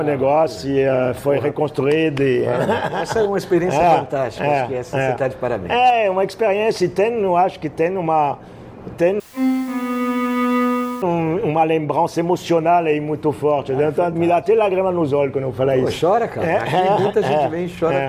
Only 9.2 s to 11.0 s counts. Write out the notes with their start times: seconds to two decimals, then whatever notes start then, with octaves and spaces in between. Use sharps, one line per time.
9.35 C4
9.73 B3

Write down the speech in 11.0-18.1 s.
um, uma lembrança emocional aí muito forte. Ah, então, me dá até lágrima nos olhos quando eu falo Pô, isso. Chora, cara. É, muita gente é, vem e chora